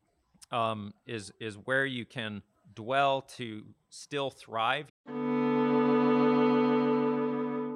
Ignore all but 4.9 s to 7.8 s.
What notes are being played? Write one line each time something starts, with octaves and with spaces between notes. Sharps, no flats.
D3 B3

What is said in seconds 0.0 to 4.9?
um, is is where you can dwell to still thrive.